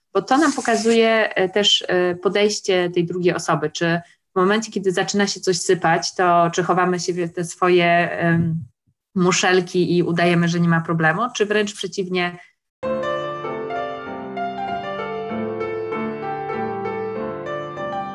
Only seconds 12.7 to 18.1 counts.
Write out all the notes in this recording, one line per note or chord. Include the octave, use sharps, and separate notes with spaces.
D3 F3 A3 C5
D5
D5
C3 A3 A4
F5
D5
C3 G3
F5
G5
D3 G3 F5
D5
A4
A2 F3 A3 A4
A4
D3 A3 A4
G4
A4
A2 G3 G4
A4
D3 F3 A3 C5
D5
C3 G3 D5
G5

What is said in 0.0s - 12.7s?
bo to nam pokazuje też podejście tej drugiej osoby, czy w momencie, kiedy zaczyna się coś sypać, to czy chowamy się w te swoje muszelki i udajemy, że nie ma problemu, czy wręcz przeciwnie,